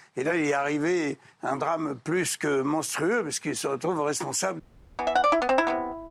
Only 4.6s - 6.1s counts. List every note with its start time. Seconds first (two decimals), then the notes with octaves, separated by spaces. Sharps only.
4.99 E3 B3
5.07 E5
5.15 F#5
5.24 D5
5.32 E4
5.42 B3
5.49 C4
5.58 E4
5.67 C3 G3 B3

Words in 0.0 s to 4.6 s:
Et là, il est arrivé un drame plus que monstrueux, parce qu'il se retrouve responsable